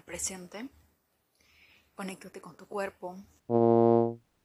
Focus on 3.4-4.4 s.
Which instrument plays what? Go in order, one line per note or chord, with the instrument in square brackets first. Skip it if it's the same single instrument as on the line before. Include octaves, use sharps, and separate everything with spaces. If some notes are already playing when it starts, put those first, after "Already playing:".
[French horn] A#2